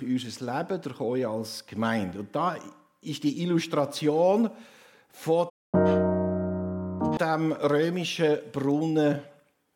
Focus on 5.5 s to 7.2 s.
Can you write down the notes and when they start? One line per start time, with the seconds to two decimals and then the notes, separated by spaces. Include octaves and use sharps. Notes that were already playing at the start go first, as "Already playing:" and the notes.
5.74 F#2 F#3 D#4 A#4
7.01 D#3 A#3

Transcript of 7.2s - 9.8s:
dem römischen Brunnen